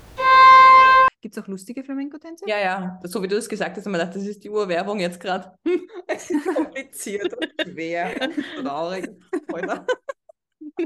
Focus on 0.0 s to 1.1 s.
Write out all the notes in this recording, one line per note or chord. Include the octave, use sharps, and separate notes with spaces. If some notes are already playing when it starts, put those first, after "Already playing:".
C5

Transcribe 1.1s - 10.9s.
Gibt es auch lustige Flamenco-Tänze? Ja, ja, so wie du es gesagt hast, man dachte, das ist die Urwerbung jetzt gerade. kompliziert und schwer, traurig,